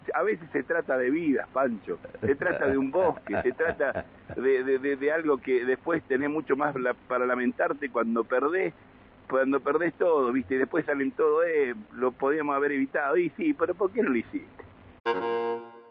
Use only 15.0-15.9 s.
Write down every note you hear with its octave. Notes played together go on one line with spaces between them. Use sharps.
A#2
F#2
A#2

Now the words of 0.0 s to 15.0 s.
a veces se trata de vidas, Pancho, se trata de un bosque, se trata de, de, de, de algo que después tenés mucho más la, para lamentarte cuando perdés, cuando perdés todo, viste, y después salen todo, eh, lo podíamos haber evitado, y sí, pero ¿por qué no lo hiciste?